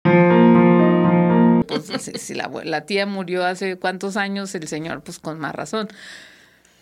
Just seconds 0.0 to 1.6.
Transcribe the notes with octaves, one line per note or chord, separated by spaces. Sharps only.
F3
A#3
F3
D#4
F3
A#3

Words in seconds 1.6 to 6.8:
Pues, si, si la, tía murió hace cuántos años, el señor, pues con más razón.